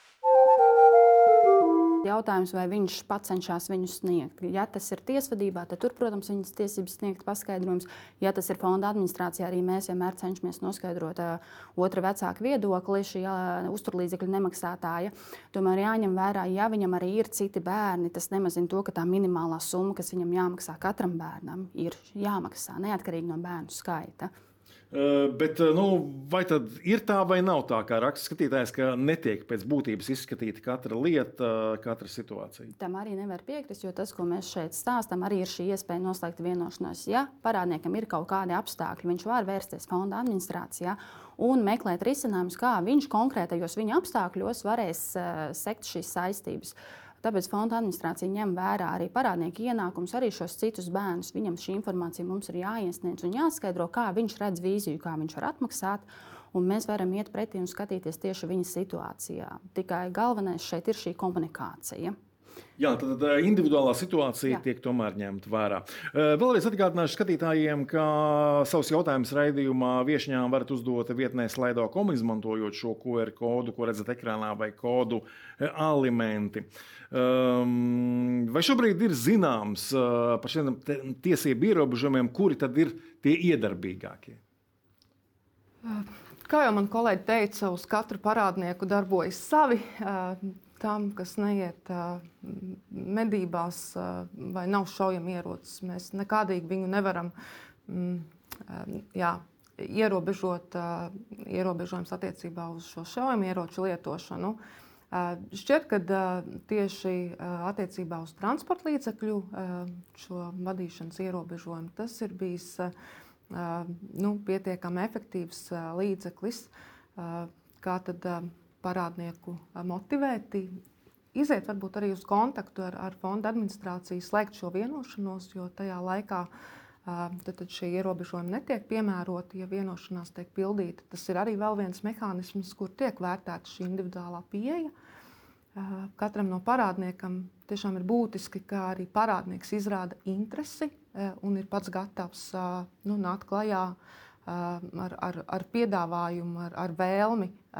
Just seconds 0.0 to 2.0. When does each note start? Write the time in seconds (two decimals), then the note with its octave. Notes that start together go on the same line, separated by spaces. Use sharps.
0.24 C5 A5
0.35 G5
0.47 A5
0.59 A#4 G5
0.76 G5
0.93 F5
1.28 A4
1.45 G4
1.62 E4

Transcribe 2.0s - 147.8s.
Jautājums, vai viņš pats cenšas viņu sniegt. Ja tas ir tiesvedībā, tad tur, protams, viņas tiesības sniegt paskaidrojumus. Ja tas ir fonda administrācijā, arī mēs vienmēr cenšamies noskaidrot uh, otra vecāka viedokli šī uh, uzturlīdzekļu nemaksātāja. Tomēr jāņem vērā, ja viņam arī ir citi bērni, tas nemazina to, ka tā minimālā summa, kas viņam jāmaksā katram bērnam, ir jāmaksā neatkarīgi no bērnu skaita. Eh, bet eh, nu, vai tad ir tā vai nav tā, kā raksta skatītājs, ka netiek pēc būtības izskatīta katra lieta, katra situācija? Tam arī nevar piekrist, jo tas, ko mēs šeit stāstām, arī ir šī iespēja noslēgt vienošanos. Ja parādniekam ir kaut kādi apstākļi, viņš var vērsties fonda administrācijā un meklēt risinājumus, kā viņš konkrētajos viņa apstākļos varēs uh, sekt šīs saistības. Uh, Tāpēc fonda administrācija ņem vērā arī parādnieku ienākumus, arī šos citus bērnus. Viņam šī informācija mums ir jāiesniedz un jāskaidro, kā viņš redz vīziju, kā viņš var atmaksāt. Un mēs varam iet pretī un skatīties tieši viņa situācijā. Tikai galvenais šeit ir šī komunikācija. Jā, tad eh, individuālā situācija Jā. tiek tomēr ņemta vērā. Eh, vēlreiz atgādināšu skatītājiem, ka savus jautājumus raidījumā viesņām varat uzdot vietnē Slaido.com, izmantojot šo QR kodu, ko redzat ekrānā, vai kodu eh, alimenti. Um, vai šobrīd ir zināms par šiem tiesību ierobežojumiem, kuri tad ir tie iedarbīgākie? Kā jau man kolēģi teica, uz katru parādnieku darbojas savi tam, kas neiet medībās vai nav šaujami ierocis. Mēs nekādīgi viņu nevaram mm, jā, ierobežot, ierobežojums attiecībā uz šo šaujami ieroču lietošanu. Šķiet, ka tieši attiecībā uz transporta līdzekļu šo vadīšanas ierobežojumu tas ir bijis nu, pietiekami efektīvs līdzeklis. Kā tad parādnieku motivēti iziet varbūt arī uz kontaktu ar, ar fonda administrāciju, slēgt šo vienošanos, jo tajā laikā tad, tad šie ierobežojumi netiek piemēroti, ja vienošanās tiek pildīta. Tas ir arī viens mehānisms, kur tiek vērtēta šī individuālā pieeja. Katram no parādniekam tiešām ir būtiski, ka arī parādnieks izrāda interesi un ir pats gatavs nu, nākt klajā ar, ar, ar piedāvājumu, ar, ar vēlmi